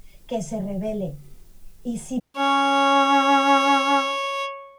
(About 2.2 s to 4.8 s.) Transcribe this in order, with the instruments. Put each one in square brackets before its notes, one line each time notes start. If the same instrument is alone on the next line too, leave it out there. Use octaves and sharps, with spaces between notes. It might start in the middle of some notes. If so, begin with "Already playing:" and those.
[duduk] C#4 [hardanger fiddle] C#5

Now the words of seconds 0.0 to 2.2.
que se revele. Y si